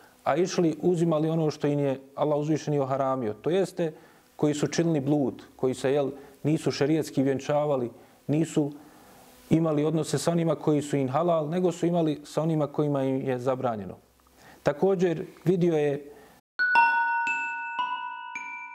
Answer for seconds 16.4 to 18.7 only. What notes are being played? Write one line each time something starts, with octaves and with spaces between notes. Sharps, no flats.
F#6
A#5
E7
B5
D7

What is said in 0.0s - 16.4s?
a išli uzimali ono što im je Allah uzvišeni oharamio. To jeste, koji su činili blud, koji se, jel, nisu šerijetski vjenčavali, nisu imali odnose sa onima koji su im halal, nego su imali sa onima kojima im je zabranjeno. Također vidio je